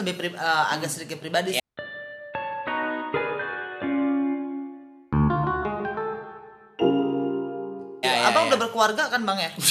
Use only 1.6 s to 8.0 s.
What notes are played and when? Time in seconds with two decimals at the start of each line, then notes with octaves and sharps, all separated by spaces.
1.79 D5
2.35 C#5 A5
2.67 B3 D#4 F#4 D#5 A#5
3.14 G#4 A#4 B4 D5 G#5
3.39 F#4 D5 G6
3.82 C#4 F4 D5
5.13 D2
5.30 F4
5.47 F#4
5.65 G#3
5.85 G5
5.97 A4
6.79 C#3 G3 F4 G#4 A#4 F7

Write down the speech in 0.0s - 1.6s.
lebih pri- eh, agak sedikit pribadi sih.